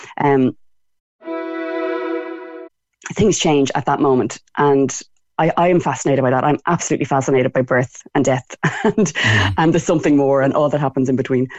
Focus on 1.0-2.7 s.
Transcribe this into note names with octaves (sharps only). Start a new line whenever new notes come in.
E4 F#4 B4